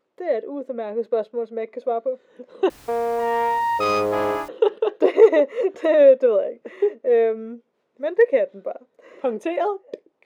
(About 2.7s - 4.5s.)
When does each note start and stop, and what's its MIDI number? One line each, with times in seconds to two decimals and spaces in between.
2.88 3.58 58
3.19 3.79 82
3.79 4.34 44
3.79 4.02 55
3.79 4.02 56
3.79 4.02 87
4.11 4.42 62
4.11 4.42 64
4.11 4.42 68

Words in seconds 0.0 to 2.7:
det er et udmærket spørgsmål, som jeg ikke kan svare på.